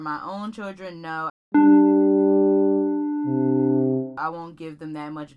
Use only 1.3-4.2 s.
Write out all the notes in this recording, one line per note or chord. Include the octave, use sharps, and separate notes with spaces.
G3 D4
C3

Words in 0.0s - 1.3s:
my own children, no,